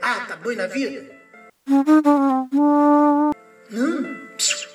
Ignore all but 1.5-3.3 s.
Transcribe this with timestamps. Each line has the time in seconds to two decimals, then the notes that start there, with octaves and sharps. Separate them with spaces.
1.68 C#4
1.86 D#4
2.04 D4
2.17 C#4
2.30 C4
2.52 C#4
2.58 D4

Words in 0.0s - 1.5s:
Ah, tá bem na vida?